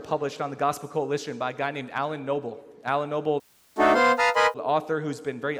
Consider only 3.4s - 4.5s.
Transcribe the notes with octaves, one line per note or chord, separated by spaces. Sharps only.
A3 D4 D#4 F#4 A4
B3 C5 F5 C6
B4 F5 A5 A#5 D#6 F6
A#4 B4 D#5 G#5 B5 C6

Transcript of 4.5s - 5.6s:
the author who's been very